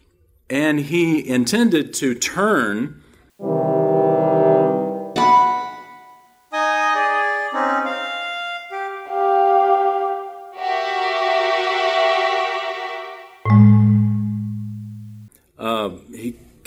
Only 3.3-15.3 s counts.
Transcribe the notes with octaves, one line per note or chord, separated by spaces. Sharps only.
C3 D#3 E3 G3
F#5 B5
D#4 D#5 G#5 D#6
G#4 D5
C4 C#4 D#4
F5
G4
G4 F5
F#4 G4 A#4 E5
A2 G#3